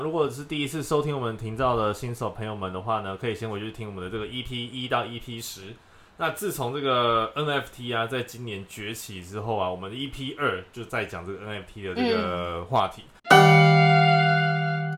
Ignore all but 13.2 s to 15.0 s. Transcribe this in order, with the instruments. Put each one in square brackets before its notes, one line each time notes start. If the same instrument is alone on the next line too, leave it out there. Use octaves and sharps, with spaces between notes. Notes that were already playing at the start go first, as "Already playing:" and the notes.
[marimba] D#3 [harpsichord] G3 [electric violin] F5 [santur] F#5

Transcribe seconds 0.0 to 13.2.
如果是第一次收听我们频道的新手朋友们的话呢，可以先回去听我们的这个 EP 一到 EP 十。那自从这个 NFT 啊，在今年崛起之后啊，我们的 EP 二就在讲这个 NFT 的这个话题。